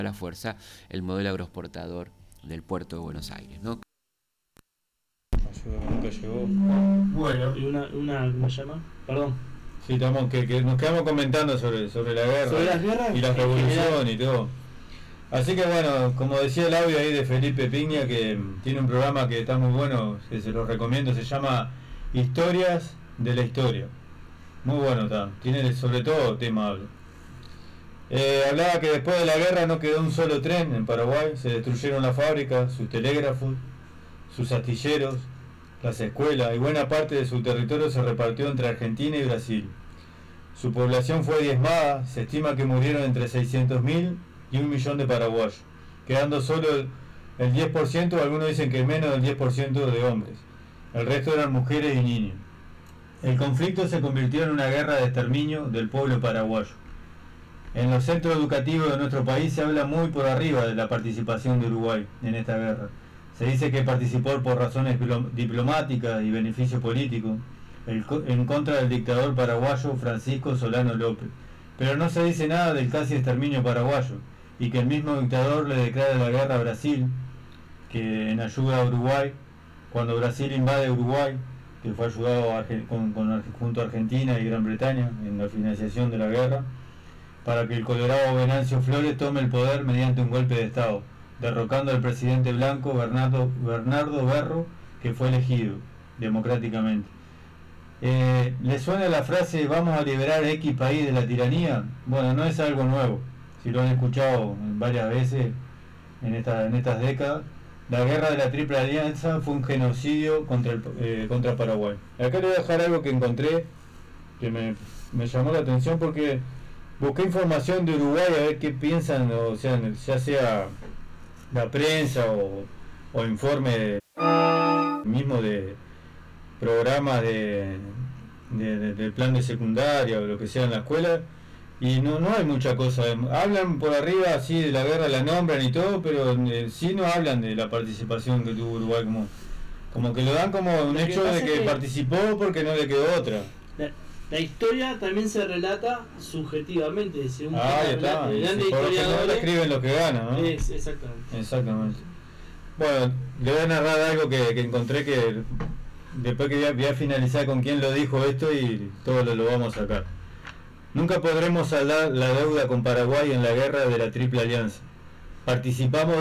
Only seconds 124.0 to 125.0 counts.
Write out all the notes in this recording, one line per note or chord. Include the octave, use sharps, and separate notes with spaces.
E3 D4 D#6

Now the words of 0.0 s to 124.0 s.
a la fuerza el modelo agroexportador del puerto de Buenos Aires. ¿no? Nunca llegó. Bueno. Y una, una, ¿cómo se llama? Perdón. Sí, estamos, que, que nos quedamos comentando sobre, sobre la guerra. Sobre las guerras y la revolución general. y todo. Así que bueno, como decía el audio ahí de Felipe Piña, que tiene un programa que está muy bueno, se lo recomiendo, se llama Historias de la Historia. Muy bueno está, tiene sobre todo tema. Eh, hablaba que después de la guerra no quedó un solo tren en Paraguay, se destruyeron las fábricas, sus telégrafos, sus astilleros, las escuelas y buena parte de su territorio se repartió entre Argentina y Brasil. Su población fue diezmada, se estima que murieron entre 600.000 y un millón de paraguayos, quedando solo el, el 10%, algunos dicen que menos del 10% de hombres. El resto eran mujeres y niños. El conflicto se convirtió en una guerra de exterminio del pueblo paraguayo. En los centros educativos de nuestro país se habla muy por arriba de la participación de Uruguay en esta guerra. Se dice que participó por razones diplo- diplomáticas y beneficio político en contra del dictador paraguayo Francisco Solano López. Pero no se dice nada del casi exterminio paraguayo y que el mismo dictador le declara la guerra a Brasil, que en ayuda a Uruguay, cuando Brasil invade Uruguay, que fue ayudado con, con junto a Argentina y Gran Bretaña en la financiación de la guerra, para que el colorado Venancio Flores tome el poder mediante un golpe de Estado, derrocando al presidente blanco Bernardo, Bernardo Berro, que fue elegido democráticamente. Eh, ¿Le suena la frase vamos a liberar X país de la tiranía? Bueno, no es algo nuevo, si lo han escuchado varias veces en, esta, en estas décadas. La guerra de la Triple Alianza fue un genocidio contra, el, eh, contra Paraguay. Acá le voy a dejar algo que encontré que me, me llamó la atención porque busqué información de Uruguay a ver qué piensan, o sea, ya sea la prensa o, o informe